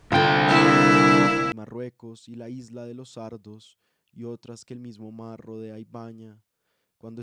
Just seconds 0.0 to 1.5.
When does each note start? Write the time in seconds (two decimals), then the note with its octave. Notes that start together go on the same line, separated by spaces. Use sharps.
0.12 C2 D3 F4 G5
0.48 A#3 E4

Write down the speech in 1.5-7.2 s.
Marruecos, y la isla de los sardos, y otras que el mismo mar rodea y baña. Cuando